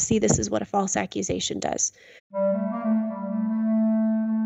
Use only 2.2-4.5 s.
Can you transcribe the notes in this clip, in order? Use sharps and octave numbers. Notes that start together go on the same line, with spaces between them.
G3
A3
A#3
A3
G3
A3
A3
A3